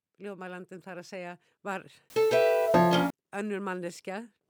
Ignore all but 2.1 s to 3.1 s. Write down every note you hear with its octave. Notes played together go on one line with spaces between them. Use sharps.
A4
G4 B4 E5
F3 C#5
A#3 C#4 D4